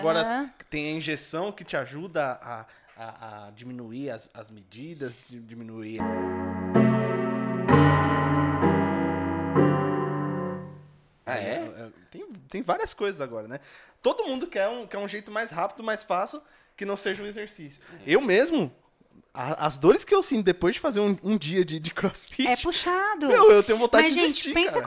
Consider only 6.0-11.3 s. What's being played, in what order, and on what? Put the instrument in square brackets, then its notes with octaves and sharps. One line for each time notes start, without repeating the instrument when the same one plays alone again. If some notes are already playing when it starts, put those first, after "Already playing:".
Already playing: [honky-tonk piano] F#2 F#3 A3
C3 F#3 A3
F#1 F#2 D3
F#2 E3 G3
G2 D3 F#3 C4 G4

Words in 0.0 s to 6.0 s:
Agora tem a injeção que te ajuda a, a, a diminuir as, as medidas, di- diminuir.